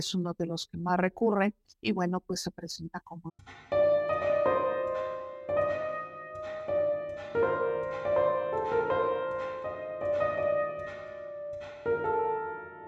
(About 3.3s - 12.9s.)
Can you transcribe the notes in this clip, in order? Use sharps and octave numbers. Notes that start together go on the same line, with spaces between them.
D5
D#5
D5
C5
D5
D#5
D5
A#4
C5
D5
C5
A4
A#4
C5
D#5
D5
D#5
D5
A#4
A4